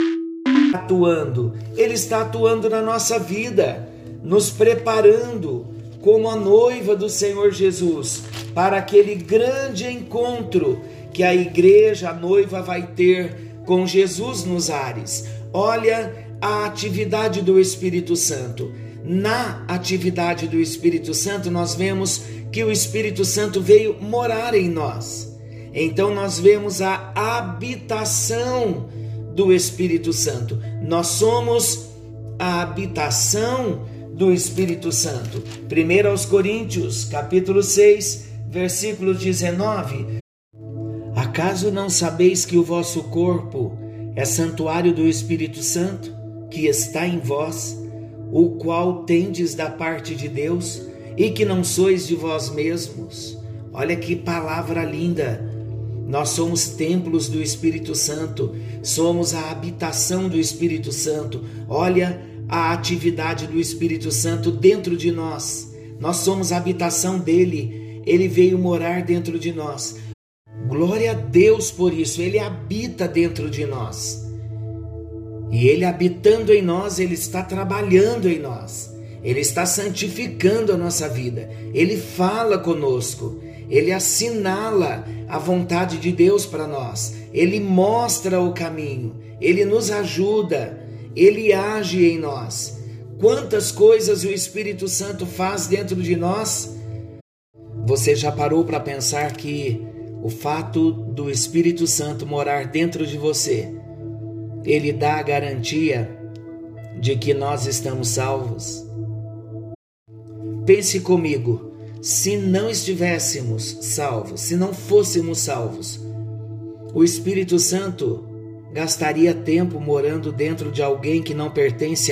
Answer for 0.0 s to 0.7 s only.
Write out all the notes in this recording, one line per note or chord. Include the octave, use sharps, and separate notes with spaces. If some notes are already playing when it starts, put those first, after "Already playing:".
Already playing: E4
C4
D4